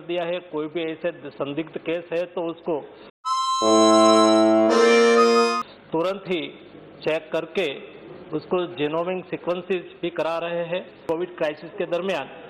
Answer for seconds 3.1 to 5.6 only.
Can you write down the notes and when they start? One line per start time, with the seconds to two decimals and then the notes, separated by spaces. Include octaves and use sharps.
3.26 C6 E6
3.63 A2
4.69 A#3 C4 F4 D5
5.17 F4 D#6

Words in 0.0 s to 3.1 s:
दिया है। कोई भी ऐसे संदिग्ध केस है तो उसको